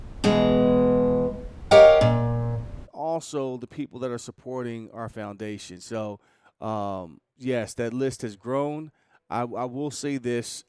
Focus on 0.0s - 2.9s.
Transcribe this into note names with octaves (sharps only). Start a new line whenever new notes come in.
B2 E3 G#3
G4 A#4 C#5 D#5 F5 F#5
A#2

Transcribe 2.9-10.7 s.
also the people that are supporting our foundation. So um, yes, that list has grown. I, I will say this: